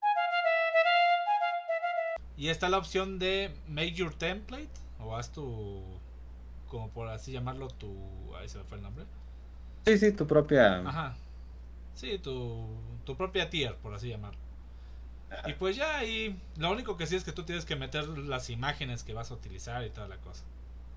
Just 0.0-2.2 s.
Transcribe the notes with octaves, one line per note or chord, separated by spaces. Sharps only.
G#5
F5
F5
E5
E5
F5
G#5
F5
E5
F5
E5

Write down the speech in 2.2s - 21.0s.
Y está la opción de Make Your Template. O haz tu. Como por así llamarlo, tu. Ahí se me fue el nombre. Sí, sí, tu propia. Ajá. Sí, tu, tu propia tier, por así llamarlo. Y pues ya ahí, lo único que sí es que tú tienes que meter las imágenes que vas a utilizar y toda la cosa.